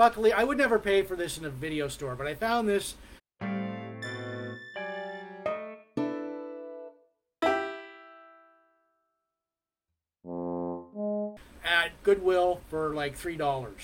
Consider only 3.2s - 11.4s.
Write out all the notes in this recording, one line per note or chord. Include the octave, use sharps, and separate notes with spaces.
A2 G3 A3 C4 C5 F5
B2 A6
F#3 G3 D5 G5 G#5
A3 D#5
D4 E4 A4 B4
E4 G4
F2
G#3